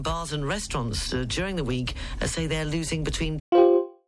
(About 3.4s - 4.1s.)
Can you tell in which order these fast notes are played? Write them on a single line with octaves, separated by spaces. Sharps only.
F4 C5 G4